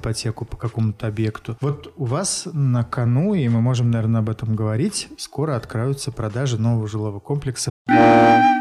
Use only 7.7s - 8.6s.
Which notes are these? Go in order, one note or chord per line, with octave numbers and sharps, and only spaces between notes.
A#2 B3 D4 D#4 G5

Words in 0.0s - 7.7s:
ипотеку по какому-то объекту. Вот у вас на кону, и мы можем, наверное, об этом говорить, скоро откроются продажи нового жилого комплекса